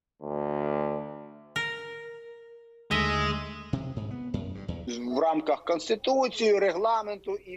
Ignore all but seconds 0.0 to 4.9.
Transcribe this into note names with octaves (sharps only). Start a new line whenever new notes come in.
D2
A#4
D#2 D3 G#3 A3 D#5 E5
C3
G#2
B3
F#2
G2
E2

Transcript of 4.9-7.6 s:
в рамках конституції, регламенту, і